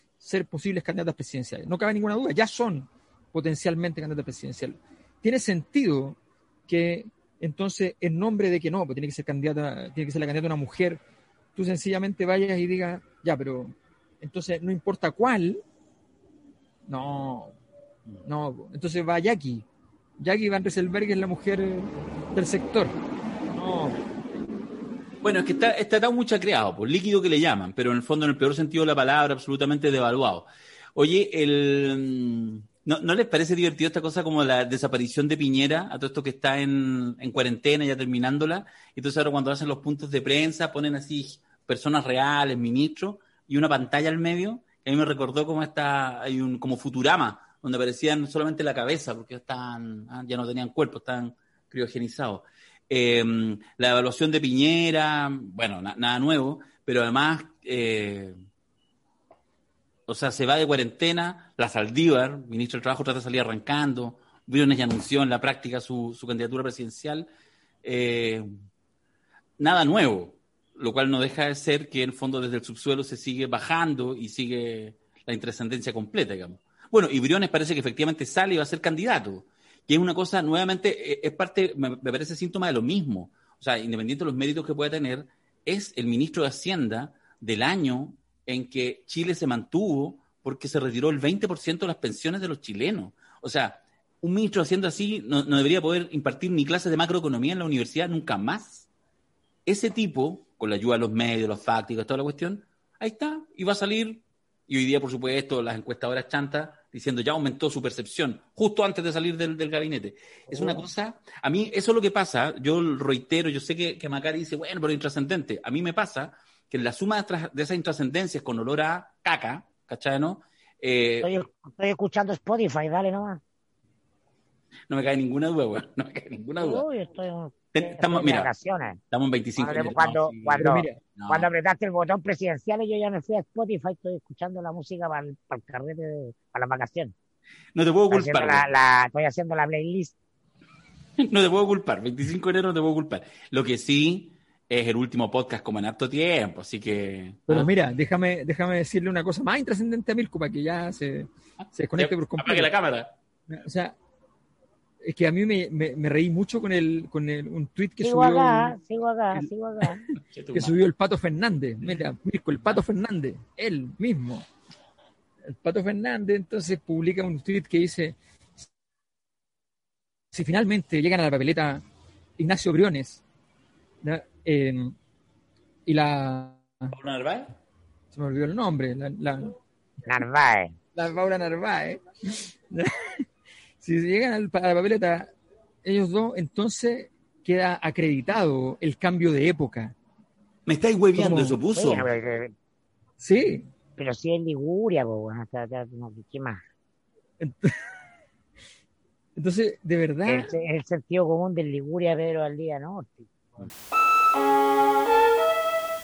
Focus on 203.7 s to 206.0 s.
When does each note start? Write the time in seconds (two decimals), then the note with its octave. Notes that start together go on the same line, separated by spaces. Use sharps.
203.93 E6
204.35 C#4 G#4
205.07 A#4 A5
205.38 E5